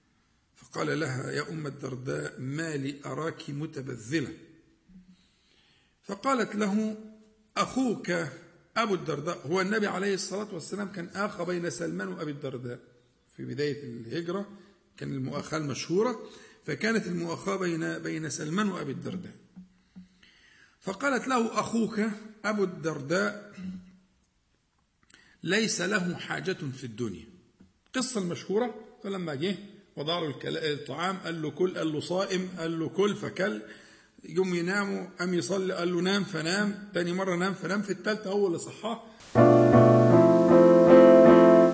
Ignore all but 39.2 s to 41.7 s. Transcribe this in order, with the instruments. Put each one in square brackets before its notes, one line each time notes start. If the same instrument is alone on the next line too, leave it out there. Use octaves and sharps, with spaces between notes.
[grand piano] B2 A3 D4 F4
B2 A3 D4 F4
F3 A3 C4 E4
F3 A3 C4 E4
F3 A3 C4 E4
F3 A3 C4 E4